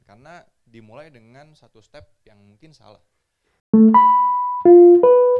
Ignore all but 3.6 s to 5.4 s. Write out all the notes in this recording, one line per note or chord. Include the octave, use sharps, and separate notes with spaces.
A3
B5
F4
B4